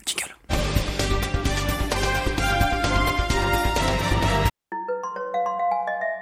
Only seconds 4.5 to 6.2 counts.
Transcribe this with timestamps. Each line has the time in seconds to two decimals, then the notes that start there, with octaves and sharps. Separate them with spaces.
4.72 E4
4.88 B4
5.03 C6
5.16 C#5
5.34 F5
5.46 C6
5.59 F5
5.71 G#5
5.87 D#5
6.01 E5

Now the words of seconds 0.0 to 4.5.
Jingle.